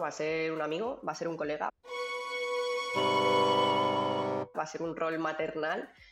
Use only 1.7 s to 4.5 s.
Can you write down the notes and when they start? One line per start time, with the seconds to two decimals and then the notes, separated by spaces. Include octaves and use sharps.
1.87 B4 C#6
2.95 G#2 C3 G3 B5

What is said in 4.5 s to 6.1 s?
¿Va a ser un rol maternal?